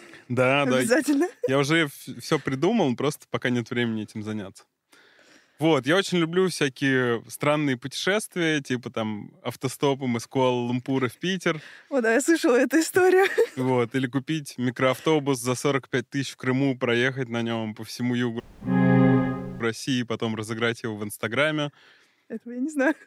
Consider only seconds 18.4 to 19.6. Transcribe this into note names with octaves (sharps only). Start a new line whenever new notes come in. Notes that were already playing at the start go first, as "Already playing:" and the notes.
C3 F#3 C4 G#4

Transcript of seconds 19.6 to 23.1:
России, потом разыграть его в Инстаграме. Этого я не знаю.